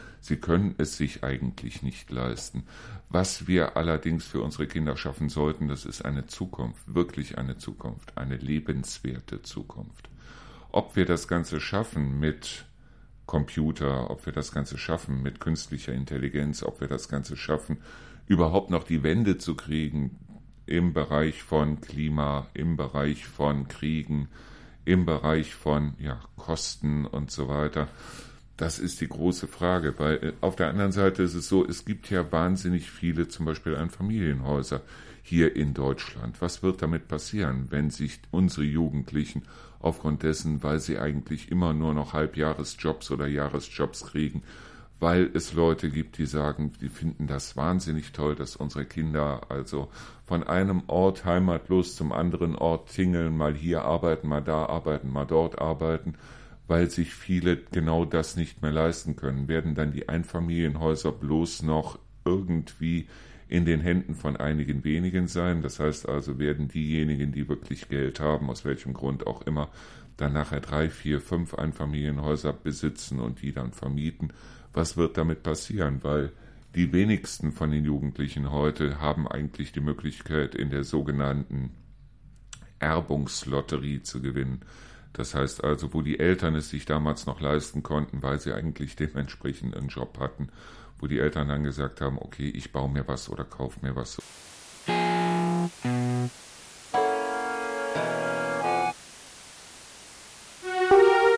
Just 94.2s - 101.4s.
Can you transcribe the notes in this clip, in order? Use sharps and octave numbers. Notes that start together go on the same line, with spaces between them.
F3 G#4
B2
A#3 C#4 E4 A4 F#5
B2 E3
F2 F#5 G#5 D6
F#4
G4 A#4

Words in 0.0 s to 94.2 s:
sie können es sich eigentlich nicht leisten. Was wir allerdings für unsere Kinder schaffen sollten, das ist eine Zukunft, wirklich eine Zukunft, eine lebenswerte Zukunft. Ob wir das Ganze schaffen mit Computer, ob wir das Ganze schaffen mit künstlicher Intelligenz, ob wir das Ganze schaffen, überhaupt noch die Wende zu kriegen im Bereich von Klima, im Bereich von Kriegen, im Bereich von ja, Kosten und so weiter. Das ist die große Frage, weil äh, auf der anderen Seite ist es so, es gibt ja wahnsinnig viele zum Beispiel Einfamilienhäuser hier in Deutschland. Was wird damit passieren, wenn sich unsere Jugendlichen aufgrund dessen, weil sie eigentlich immer nur noch Halbjahresjobs oder Jahresjobs kriegen, weil es Leute gibt, die sagen, die finden das wahnsinnig toll, dass unsere Kinder also von einem Ort heimatlos zum anderen Ort tingeln, mal hier arbeiten, mal da arbeiten, mal dort arbeiten, weil sich viele genau das nicht mehr leisten können, werden dann die Einfamilienhäuser bloß noch irgendwie in den Händen von einigen wenigen sein. Das heißt also, werden diejenigen, die wirklich Geld haben, aus welchem Grund auch immer, dann nachher drei, vier, fünf Einfamilienhäuser besitzen und die dann vermieten. Was wird damit passieren? Weil die wenigsten von den Jugendlichen heute haben eigentlich die Möglichkeit, in der sogenannten Erbungslotterie zu gewinnen. Das heißt also, wo die Eltern es sich damals noch leisten konnten, weil sie eigentlich dementsprechend einen Job hatten wo die Eltern dann gesagt haben, okay, ich baue mir was oder kaufe mir was